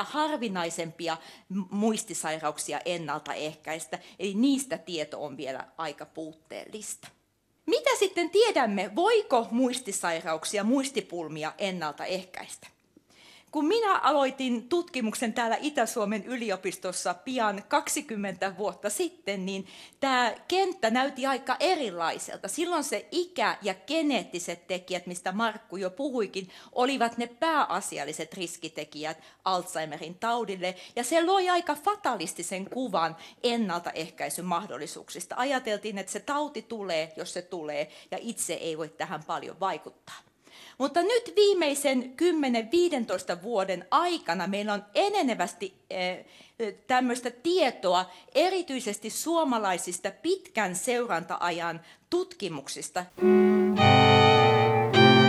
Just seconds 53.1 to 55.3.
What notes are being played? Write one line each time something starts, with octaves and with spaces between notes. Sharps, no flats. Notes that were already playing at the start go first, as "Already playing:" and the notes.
G#3 F#4
G#2 C3 A4 D#5 F#5 G5
A#2
A2 C3 F4 G4 G5